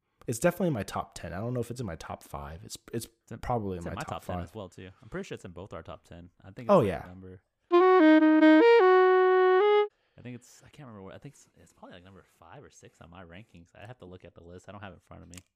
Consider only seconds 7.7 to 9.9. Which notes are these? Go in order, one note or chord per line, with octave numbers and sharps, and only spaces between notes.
F4
F#4
D#4
D#4
D#4
A#4
F#4
G#4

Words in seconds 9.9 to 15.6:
I think it's. I can't remember what. I think it's, it's probably like number five or six on my rankings. I have to look at the list. I don't have it in front of me.